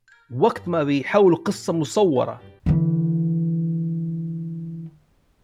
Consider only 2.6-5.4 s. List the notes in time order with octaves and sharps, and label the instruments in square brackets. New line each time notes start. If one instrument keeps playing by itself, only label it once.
[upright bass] D3 E3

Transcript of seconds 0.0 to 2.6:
وقت ما بيحولوا قصة مصورة